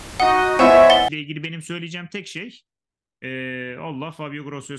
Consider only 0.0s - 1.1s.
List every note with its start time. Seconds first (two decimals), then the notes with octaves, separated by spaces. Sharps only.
0.20 D#4 F#4 D#5 F#5
0.59 B3 E4 C5 C#5 D#5 E5 F#5 G#5
0.90 F#5 A6 G7